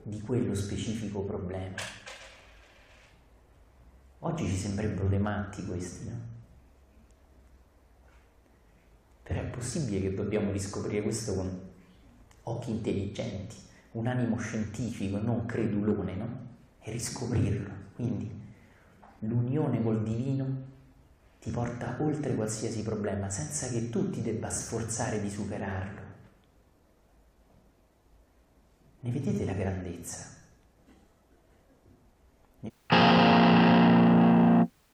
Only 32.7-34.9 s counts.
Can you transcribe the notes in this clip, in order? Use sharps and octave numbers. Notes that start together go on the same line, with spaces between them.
F3 A#3 C4 G#4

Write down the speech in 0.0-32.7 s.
di quello specifico problema. Oggi ci sembrerebbero dei matti questi, no? Però è possibile che dobbiamo riscoprire questo con occhi intelligenti un animo scientifico, non credulone, no? E riscoprirlo. Quindi l'unione col divino ti porta oltre qualsiasi problema, senza che tu ti debba sforzare di superarlo. Ne vedete la grandezza? Ne